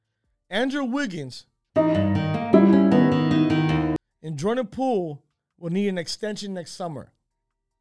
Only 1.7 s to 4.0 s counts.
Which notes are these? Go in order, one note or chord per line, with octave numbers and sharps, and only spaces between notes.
E3 D#4
G2
D#3
A#3
G3 E4
C#4
D#3 B3
D#3
D#4
D#3
D#2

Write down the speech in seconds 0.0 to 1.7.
Andrew Wiggins